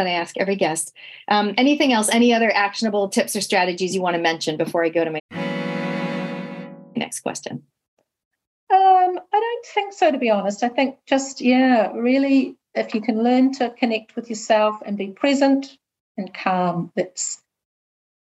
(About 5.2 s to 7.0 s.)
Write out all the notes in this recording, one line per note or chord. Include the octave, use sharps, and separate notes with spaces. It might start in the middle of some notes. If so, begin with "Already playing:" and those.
E3 F#3 G3 A#3 B3 C#4